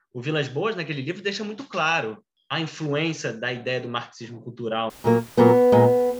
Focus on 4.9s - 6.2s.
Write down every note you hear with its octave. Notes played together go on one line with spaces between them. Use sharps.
A#2 F#3 A#3
A#2 F#3 A#3 B3
A#2 G#3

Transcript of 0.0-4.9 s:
O Vilas Boas, naquele livro, deixa muito claro a influência da ideia do marxismo cultural